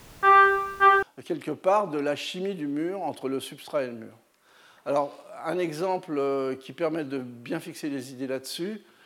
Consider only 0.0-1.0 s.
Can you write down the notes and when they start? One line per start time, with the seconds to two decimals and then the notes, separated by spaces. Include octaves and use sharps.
0.23 G4
0.81 G4